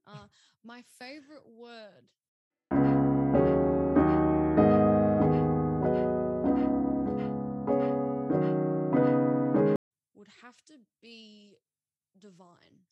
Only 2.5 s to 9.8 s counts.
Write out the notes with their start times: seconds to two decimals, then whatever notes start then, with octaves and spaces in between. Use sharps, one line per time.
2.71 C#2 C#3 B3
3.33 D#2 D#3 F#3 C#4 G#4
3.96 D#2 D#3 F#3 D#4
4.57 G#2 D#3 B3 G#4 D#5
5.19 D#2 D#3 B3 G#4
5.81 F#3 B3 G#4 B4 D#5
6.43 C#2 C#3 B3 D#4
7.06 C#3 G#3 B3
7.67 C#3 B3 G#4 C#5
8.30 D#3 F#3 C#4
8.92 C#3 B3 D#4 B4
9.54 D#3 G#3 C#4 G#4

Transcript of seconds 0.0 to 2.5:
Uh, my favorite word